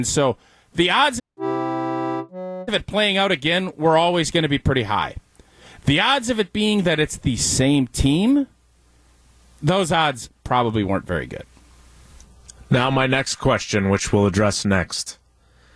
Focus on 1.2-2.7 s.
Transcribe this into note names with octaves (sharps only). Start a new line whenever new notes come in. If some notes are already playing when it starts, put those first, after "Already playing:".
C3 E4 G4
F#3